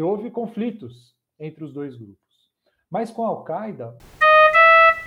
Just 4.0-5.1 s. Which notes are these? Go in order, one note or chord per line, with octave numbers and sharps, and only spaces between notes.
D#5
E5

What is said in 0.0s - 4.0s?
houve conflitos entre os dois grupos. Mas com a Al-Qaeda,